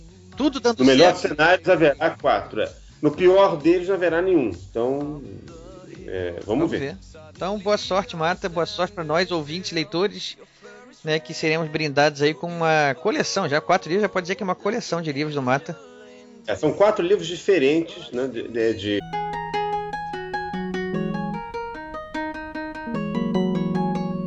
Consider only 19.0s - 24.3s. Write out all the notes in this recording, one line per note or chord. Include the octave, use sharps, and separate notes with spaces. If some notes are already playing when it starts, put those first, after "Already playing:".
Already playing: E3 F#5
G#4
A#5
G#4
G#5
G#5
F#4
G#5
F#3 F#4
F#4
E3 G#3 C#5
G#5
A#4
A#4
D#4
D#5
D#4
D#4
D#4
D#4
A#3
E3 G#3 C#5
F#3 A#3 B5
F#3 B5
E3 C#5
F#3 G#5
C#5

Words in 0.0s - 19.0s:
Tudo dando No melhor dos certo. cenários haverá quatro. é. No pior deles não haverá nenhum. Então, é, vamos, ver. Então, boa sorte, Mata. Boa sorte para nós, ouvintes, leitores, né, que seremos brindados aí com uma coleção. Já quatro livros, já pode dizer que é uma coleção de livros do Mata. É, são quatro livros diferentes, né, de, de-